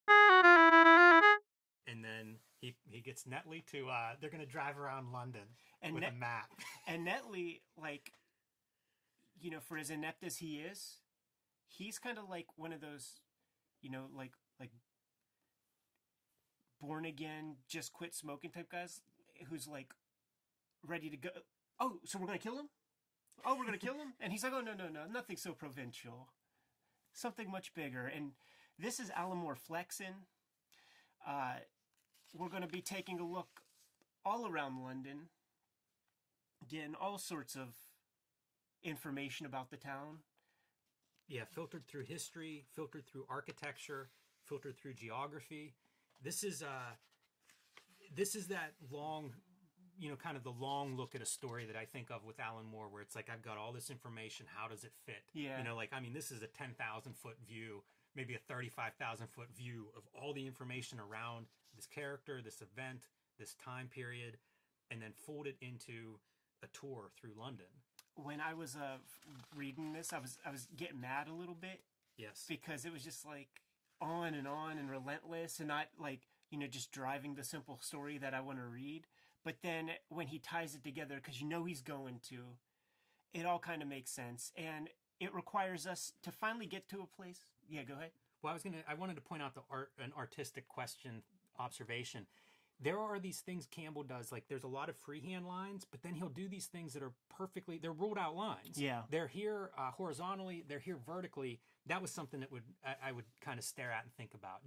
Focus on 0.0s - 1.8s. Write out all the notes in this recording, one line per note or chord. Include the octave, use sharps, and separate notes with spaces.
G#4
F#4
F4
E4
E4
E4
F4
E4
G#4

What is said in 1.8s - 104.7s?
And then he he gets Netley to uh, they're gonna drive around London And with a map. And Netley, like, you know, for as inept as he is, he's kind of like one of those, you know, like like born again, just quit smoking type guys, who's like ready to go. Oh, so we're gonna kill him? Oh, we're gonna kill him? And he's like, oh no no no, nothing so provincial, something much bigger. And this is Alan Moore flexing. Uh, we're gonna be taking a look all around London getting all sorts of information about the town. Yeah, filtered through history, filtered through architecture, filtered through geography. This is uh this is that long you know, kind of the long look at a story that I think of with Alan Moore, where it's like I've got all this information. How does it fit? Yeah. You know, like I mean, this is a ten thousand foot view, maybe a thirty-five thousand foot view of all the information around this character, this event, this time period, and then fold it into a tour through London. When I was uh, reading this, I was I was getting mad a little bit Yes. because it was just like on and on and relentless and not like you know just driving the simple story that I want to read. But then when he ties it together, because you know he's going to, it all kind of makes sense, and it requires us to finally get to a place. Yeah, go ahead. Well, I was gonna. I wanted to point out the art, an artistic question, observation. There are these things Campbell does. Like, there's a lot of freehand lines, but then he'll do these things that are perfectly. They're ruled out lines. Yeah. They're here uh, horizontally. They're here vertically. That was something that would I, I would kind of stare at and think about.